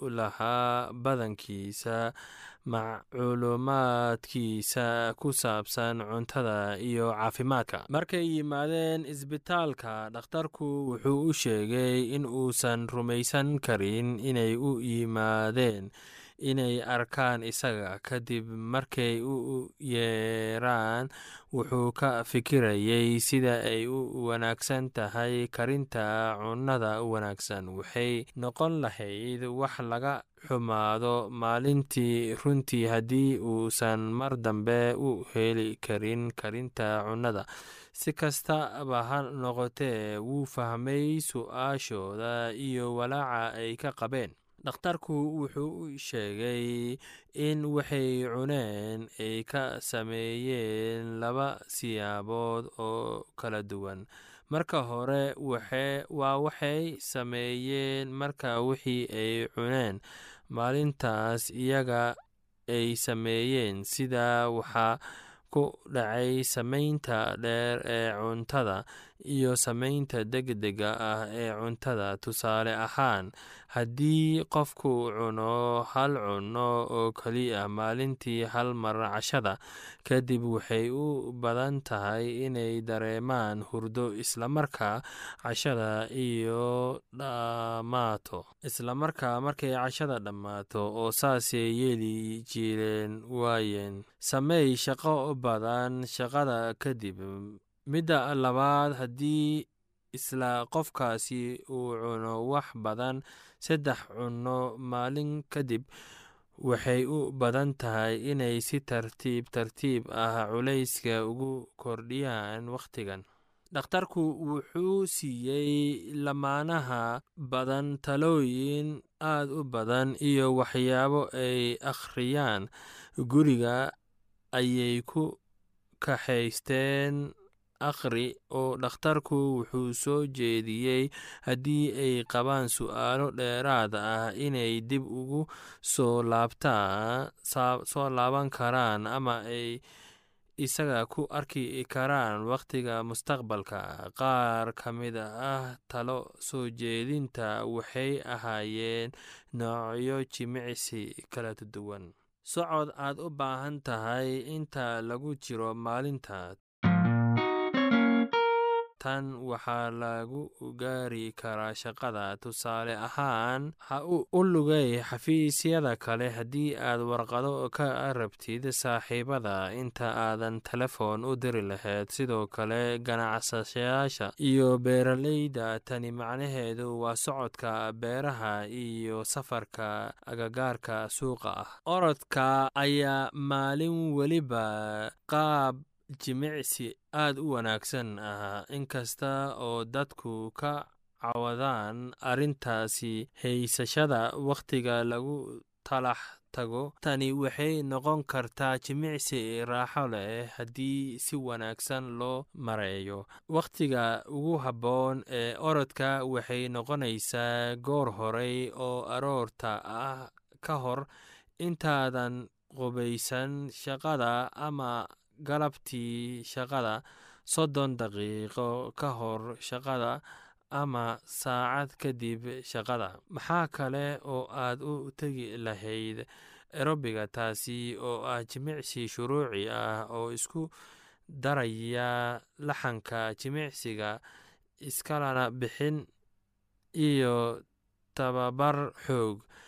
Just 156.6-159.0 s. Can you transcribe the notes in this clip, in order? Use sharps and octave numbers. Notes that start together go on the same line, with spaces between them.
G#2 F3
A#2
D#4 F#4
C4 C#5
A#3 C#4
A#4